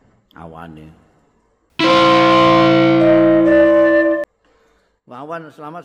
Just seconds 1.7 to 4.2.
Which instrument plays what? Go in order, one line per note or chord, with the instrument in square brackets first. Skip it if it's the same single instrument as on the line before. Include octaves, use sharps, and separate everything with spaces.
[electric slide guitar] E4 C5
[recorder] D#5
D5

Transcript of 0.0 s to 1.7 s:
awane.